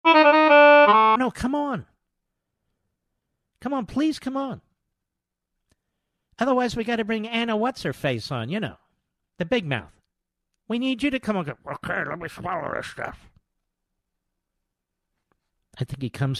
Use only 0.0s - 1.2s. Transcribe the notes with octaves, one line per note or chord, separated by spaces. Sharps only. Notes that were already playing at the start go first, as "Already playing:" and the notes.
E4
D#4
D4
D#4
D4
G#3
A3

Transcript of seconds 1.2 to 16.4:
no, come on. Come on, please come on. Otherwise, we got to bring Anna What's Her Face on, you know, the big mouth. We need you to come on. Okay, let me swallow this stuff. I think he comes